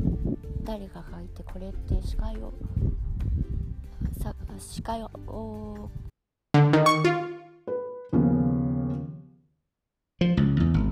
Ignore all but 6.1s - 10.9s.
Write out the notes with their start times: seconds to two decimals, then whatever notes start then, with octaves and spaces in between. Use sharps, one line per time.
6.54 D3
6.73 D#3
6.86 C#6
7.05 F4
7.67 B4
8.13 D#2 C#3 F3 B3 C#4
10.21 F3
10.37 C#2
10.60 E2
10.74 G#1